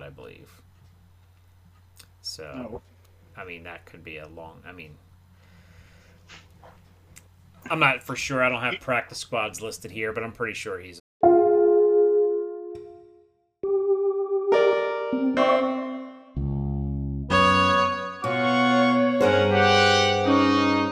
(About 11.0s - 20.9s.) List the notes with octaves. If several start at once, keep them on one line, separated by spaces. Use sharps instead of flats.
F4 G#4
G4
A#4 D5
C4
C4 D5 E5 C#6
C#2
F#2 B3 C#5
B2 F4 C#5 F#5 C#6
G2 C#4 G#4 A#4 C5 F#5
G4 F#5
C#4 D#4